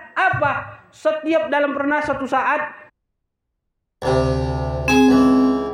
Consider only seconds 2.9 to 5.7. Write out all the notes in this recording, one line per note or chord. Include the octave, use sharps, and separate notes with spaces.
D2 C3
C4 G#4 G#5
C#2 E3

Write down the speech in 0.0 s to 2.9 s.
Apa? Setiap dalam pernah suatu saat,